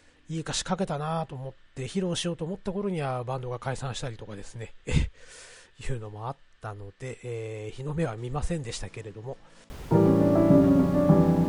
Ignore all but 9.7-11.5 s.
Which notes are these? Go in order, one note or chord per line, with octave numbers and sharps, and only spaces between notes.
A2 E3 G3 A#4
C#4
D4
E4
F2 C#3 G3 D4
C#4
C#4
D4
F2 E3 G3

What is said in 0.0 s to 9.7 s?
う、いい歌詞書けたなと思って披露しようと思った頃にはバンドが解散したりとかですね、いうのもあったので、えー、日の目は見ませんでしたけれども、